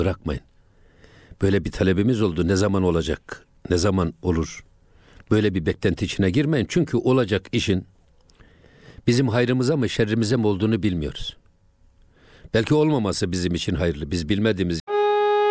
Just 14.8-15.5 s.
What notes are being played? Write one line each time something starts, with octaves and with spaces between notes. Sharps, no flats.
G#4